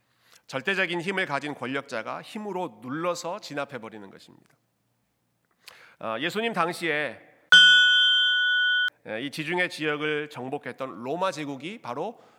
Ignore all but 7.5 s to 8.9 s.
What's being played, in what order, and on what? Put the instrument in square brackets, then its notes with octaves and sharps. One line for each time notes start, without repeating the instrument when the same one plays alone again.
[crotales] F#6 G7